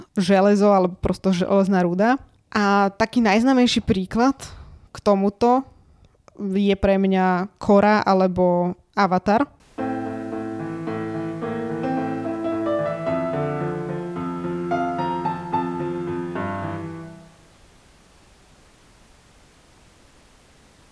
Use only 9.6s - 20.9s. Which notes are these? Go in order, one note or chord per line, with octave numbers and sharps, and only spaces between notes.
A2 C4
A2
A2
E3
A2
E3
A2 A#3
E3
C4
A2
A2 E4
E4
A2
D5
E3
E5
F2 E5
D3
F3
F3
F2
F3
F2 F5
F3 A#5
F3 A5
F2 A5
F3
F2
G2
E3